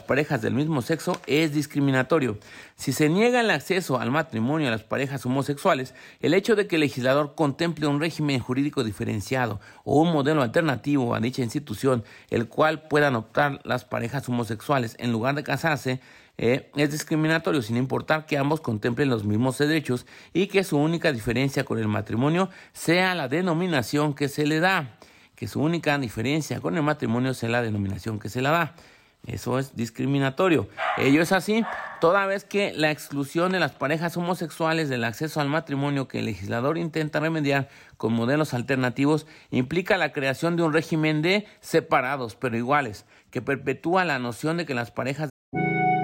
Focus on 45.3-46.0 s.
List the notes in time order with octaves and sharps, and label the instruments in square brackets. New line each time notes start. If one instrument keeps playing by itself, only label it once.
[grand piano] C#3 E3 G3 [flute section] F#5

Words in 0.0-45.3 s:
parejas del mismo sexo es discriminatorio. Si se niega el acceso al matrimonio a las parejas homosexuales, el hecho de que el legislador contemple un régimen jurídico diferenciado o un modelo alternativo a dicha institución, el cual puedan optar las parejas homosexuales en lugar de casarse, eh, es discriminatorio sin importar que ambos contemplen los mismos derechos y que su única diferencia con el matrimonio sea la denominación que se le da, que su única diferencia con el matrimonio sea la denominación que se le da. Eso es discriminatorio. Ello es así, toda vez que la exclusión de las parejas homosexuales del acceso al matrimonio que el legislador intenta remediar con modelos alternativos implica la creación de un régimen de separados pero iguales, que perpetúa la noción de que las parejas